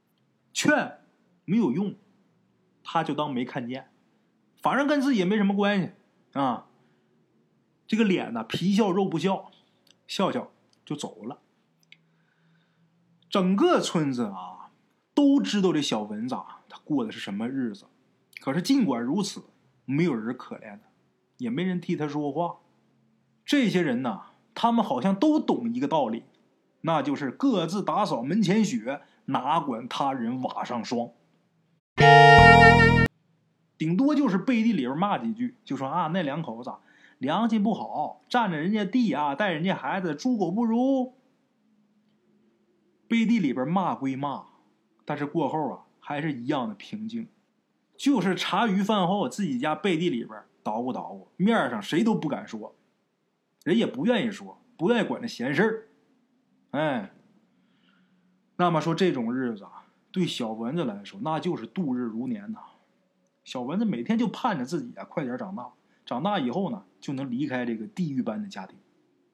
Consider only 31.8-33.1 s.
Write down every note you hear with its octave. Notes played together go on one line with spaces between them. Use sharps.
D3 A4 A#4 F5 G#5
E1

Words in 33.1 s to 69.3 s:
顶多就是背地里边骂几句，就说啊，那两口子良心不好，占着人家地啊，带人家孩子，猪狗不如。背地里边骂归骂，但是过后啊。还是一样的平静，就是茶余饭后自己家背地里边捣鼓捣鼓，面上谁都不敢说，人也不愿意说，不愿意管那闲事儿。哎，那么说这种日子啊，对小蚊子来说那就是度日如年呐。小蚊子每天就盼着自己啊快点长大，长大以后呢就能离开这个地狱般的家庭，